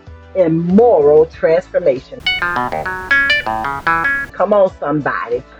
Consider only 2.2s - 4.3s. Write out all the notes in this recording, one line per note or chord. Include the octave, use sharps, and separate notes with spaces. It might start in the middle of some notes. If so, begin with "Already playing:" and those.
F#5
F3
B2
D#2
F#3
C#4
D5
A2
C#3
E3
C#4